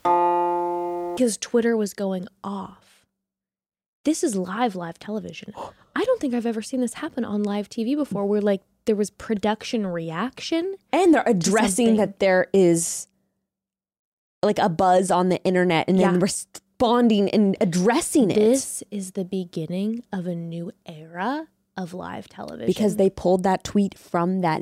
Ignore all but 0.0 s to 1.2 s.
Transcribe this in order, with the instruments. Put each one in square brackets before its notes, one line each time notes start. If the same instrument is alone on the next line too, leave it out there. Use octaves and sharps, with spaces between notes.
[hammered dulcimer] F3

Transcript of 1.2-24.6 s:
because Twitter was going off. This is live, live television. I don't think I've ever seen this happen on live TV before, where like there was production reaction. and they're addressing that there is like a buzz on the internet, and then responding and addressing it This is the beginning of a new era of live television because they pulled that tweet from that